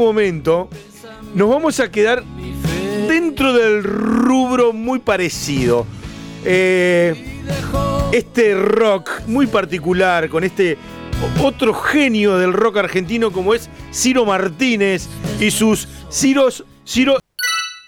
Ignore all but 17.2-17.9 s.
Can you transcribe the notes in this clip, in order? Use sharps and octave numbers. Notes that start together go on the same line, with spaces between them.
E6 F#6 B6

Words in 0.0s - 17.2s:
momento, nos vamos a quedar dentro del rubro muy parecido. Eh, este rock muy particular, con este otro genio del rock argentino como es Ciro Martínez y sus Ciros, Ciro